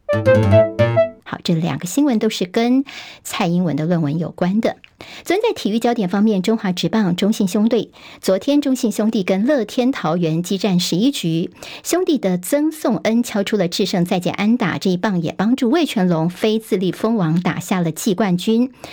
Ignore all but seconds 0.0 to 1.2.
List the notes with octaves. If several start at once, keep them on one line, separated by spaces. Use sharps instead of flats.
D5
A2
A#2 C5
A2
G2
A2 E5
A#2 D5
E5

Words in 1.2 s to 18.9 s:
好，这两个新闻都是跟蔡英文的论文有关的。昨天在体育焦点方面，中华职棒中信兄弟，昨天中信兄弟跟乐天桃园激战十一局，兄弟的曾颂恩敲出了制胜再见安打，这一棒也帮助魏全龙非自立封王打下了季冠军。